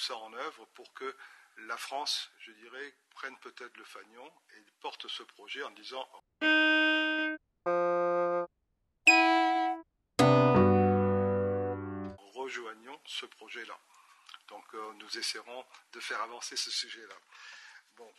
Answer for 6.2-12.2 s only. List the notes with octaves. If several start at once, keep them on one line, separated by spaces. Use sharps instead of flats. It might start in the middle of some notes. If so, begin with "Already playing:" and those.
D#4
F3
E4 F#5 D#7
C3 B3 D4
G2 F#4